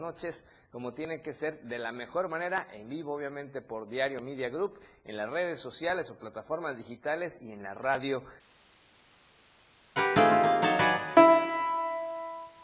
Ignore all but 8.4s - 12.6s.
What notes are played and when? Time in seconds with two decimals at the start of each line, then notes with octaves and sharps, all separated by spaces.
9.96 G4 A#4 B4 F#5
10.16 A3 C4 D#4 F4 G4 G#4
10.31 F4
10.44 A#3
10.62 F#3 D#4 C#5 A5
10.79 F#3 F#4 B4 D5 G#5
11.17 E4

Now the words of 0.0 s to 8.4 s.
noches como tiene que ser de la mejor manera, en vivo obviamente por Diario Media Group, en las redes sociales o plataformas digitales y en la radio